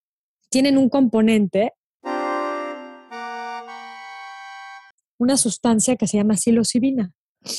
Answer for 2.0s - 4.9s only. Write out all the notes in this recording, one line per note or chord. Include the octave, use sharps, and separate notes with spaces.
C4 D4 F4 G4 C5 A#5
A#3 F#5 A#5 D6
G5 B5 C#6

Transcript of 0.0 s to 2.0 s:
tienen un componente